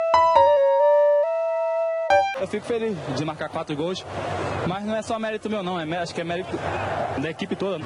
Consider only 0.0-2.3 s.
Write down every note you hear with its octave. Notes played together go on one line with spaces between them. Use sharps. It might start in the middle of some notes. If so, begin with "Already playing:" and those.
Already playing: E5
B5
C#5 A#5
D5
C#5
D5
E5
D5 G5